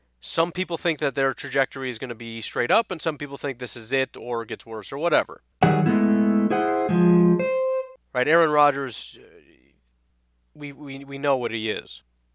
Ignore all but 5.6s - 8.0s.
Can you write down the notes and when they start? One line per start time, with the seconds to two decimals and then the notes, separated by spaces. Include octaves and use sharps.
5.63 D#3 F#3 G3 G#4 F#5
5.86 G#3 A3 B3 E4
6.50 E4 G#4 C5 F#5
6.89 F3 G#3
7.39 C5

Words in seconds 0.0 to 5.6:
Some people think that their trajectory is going to be straight up, and some people think this is it or gets worse or whatever.